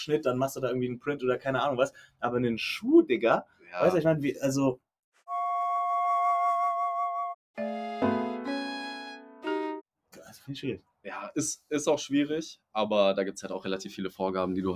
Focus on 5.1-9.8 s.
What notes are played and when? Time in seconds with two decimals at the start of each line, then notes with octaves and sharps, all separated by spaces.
5.28 F5 C#6
7.58 A3 G#4 D5 E5 F5
8.02 A3 B3 F#4 G#5 C6
8.45 C#4 C#5 G#5
9.43 D#4 F#4 G4